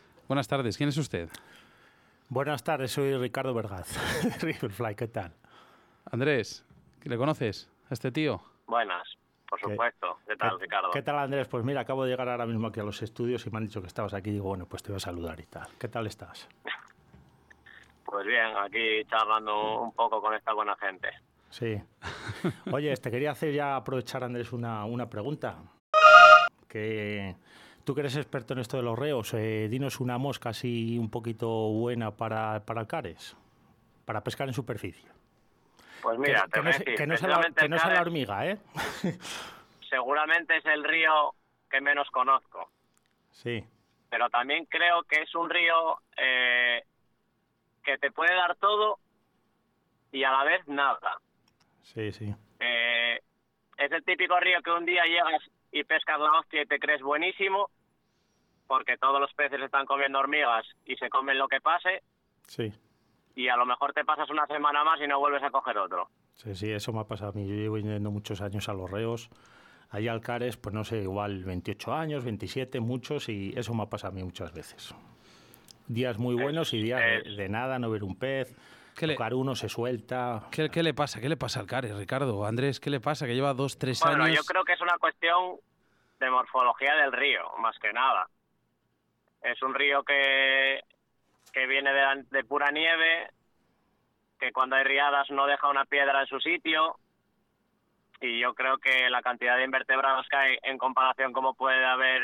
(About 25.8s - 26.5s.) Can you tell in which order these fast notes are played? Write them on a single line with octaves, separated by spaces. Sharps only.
D#5 D#6 F6 F5